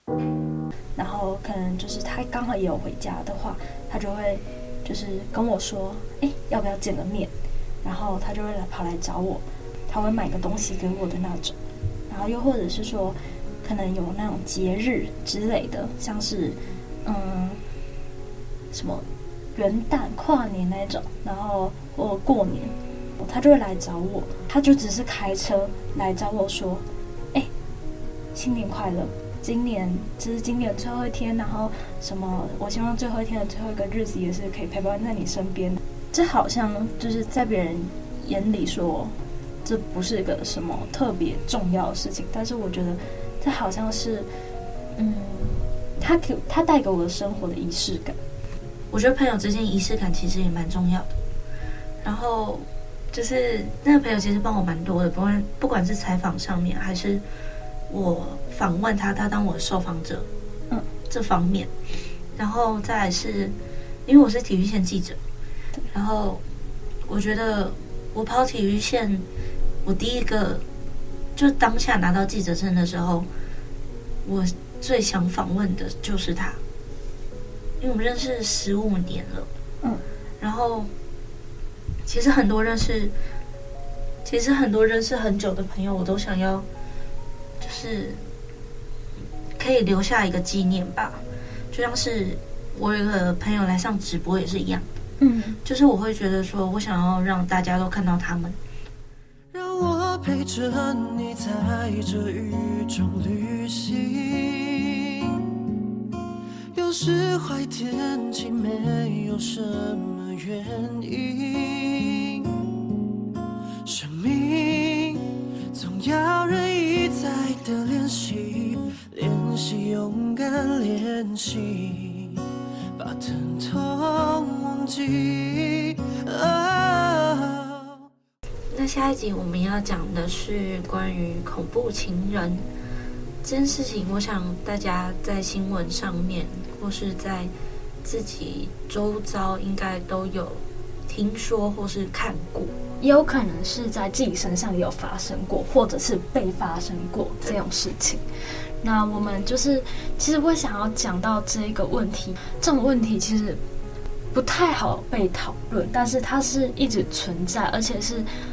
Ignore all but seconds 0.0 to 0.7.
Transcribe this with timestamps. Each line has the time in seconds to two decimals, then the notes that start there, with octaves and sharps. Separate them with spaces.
0.07 D#2 D#3 B4